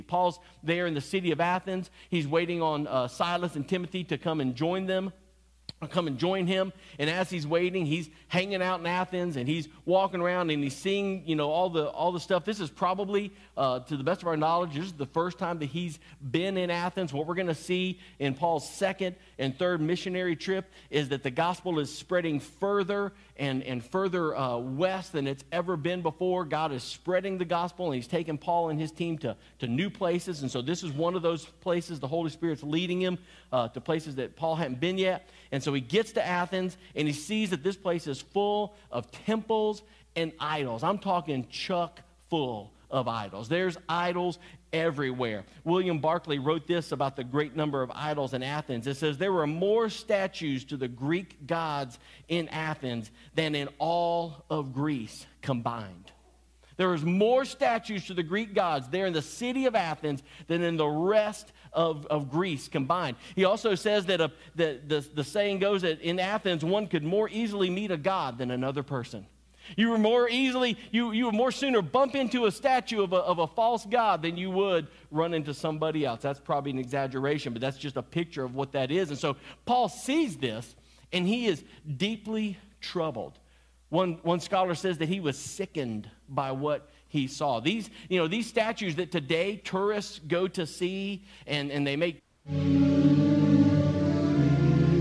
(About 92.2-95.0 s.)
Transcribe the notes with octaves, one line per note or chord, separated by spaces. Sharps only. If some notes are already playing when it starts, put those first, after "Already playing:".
F#2 D3 C#4
D4
G#2 D#3
C#4
F#2 D3 D4
E4
D#2 C#3 E3 F4